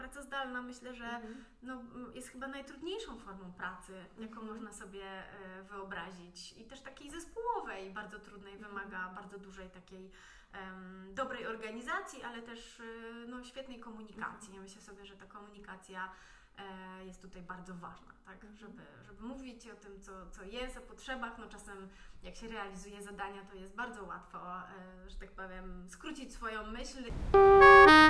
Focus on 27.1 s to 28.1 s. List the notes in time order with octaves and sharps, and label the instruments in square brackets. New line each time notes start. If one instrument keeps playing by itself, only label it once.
[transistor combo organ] G4
[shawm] C#5
D#4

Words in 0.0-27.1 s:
Praca zdalna myślę, że mhm. no, jest chyba najtrudniejszą formą pracy, jaką mhm. można sobie e, wyobrazić. I też takiej zespołowej, bardzo trudnej, wymaga bardzo dużej takiej um, dobrej organizacji, ale też e, no, świetnej komunikacji. Ja myślę sobie, że ta komunikacja jest tutaj bardzo ważna, tak? Żeby, żeby mówić o tym, co, co jest, o potrzebach. No czasem jak się realizuje zadania, to jest bardzo łatwo, e, że tak powiem, skrócić swoją myśl